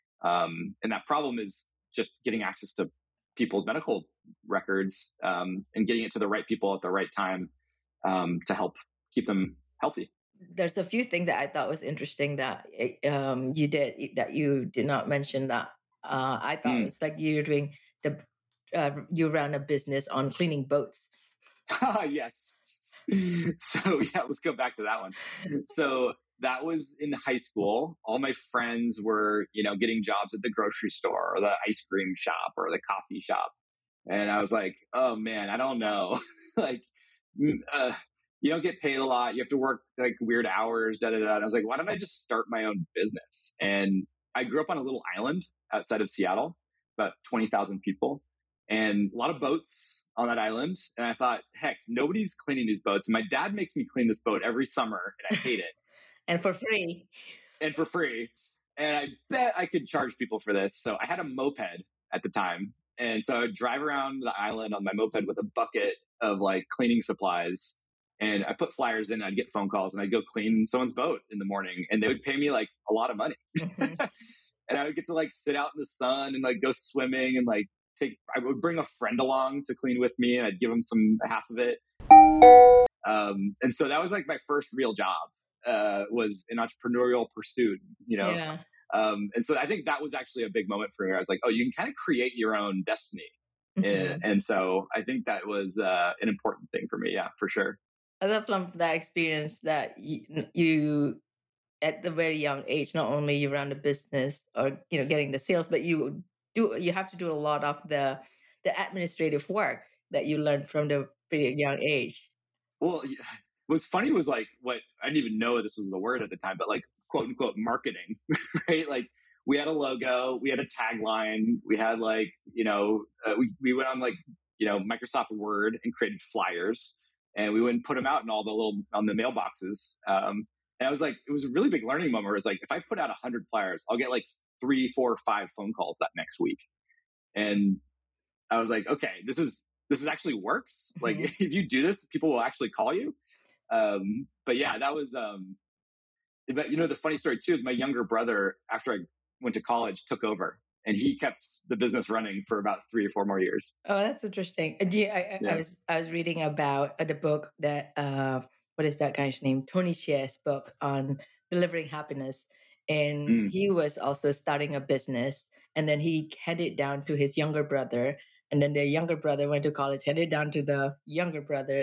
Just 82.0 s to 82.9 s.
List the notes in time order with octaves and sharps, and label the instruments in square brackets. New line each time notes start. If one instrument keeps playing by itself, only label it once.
[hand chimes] D#4 [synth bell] G5
[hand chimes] B4 [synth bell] F#5